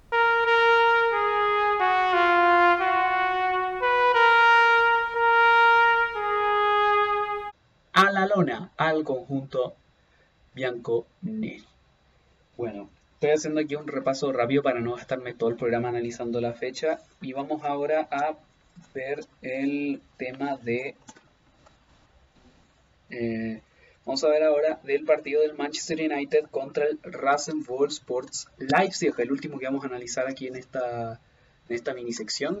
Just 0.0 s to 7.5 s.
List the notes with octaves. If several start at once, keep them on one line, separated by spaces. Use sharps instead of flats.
A#4
A#4
G#4
F#4
F4
F#4
B4
A#4
A#4
G#4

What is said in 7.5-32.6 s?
a la lona al conjunto Bianco Neri. Bueno, estoy haciendo aquí un repaso rápido para no gastarme todo el programa analizando la fecha y vamos ahora a ver el tema de eh, vamos a ver ahora del partido del Manchester United contra el Rasenball Sports Leipzig, el último que vamos a analizar aquí en esta, en esta mini sección.